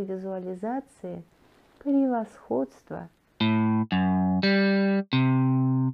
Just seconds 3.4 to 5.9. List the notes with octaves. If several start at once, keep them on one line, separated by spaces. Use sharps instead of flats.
A2
F#2
G3
C3